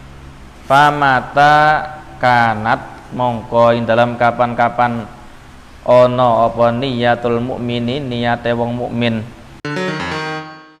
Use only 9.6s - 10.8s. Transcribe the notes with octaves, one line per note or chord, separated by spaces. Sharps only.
D3
F#3
D#3
F2
D#3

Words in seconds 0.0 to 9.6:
Famata kanat mongko ing dalam kapan-kapan ono apa niyatul mukminin niyate wong mukmin.